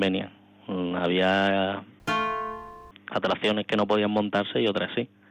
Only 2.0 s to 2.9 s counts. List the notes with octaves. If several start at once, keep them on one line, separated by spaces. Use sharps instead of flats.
A3 F4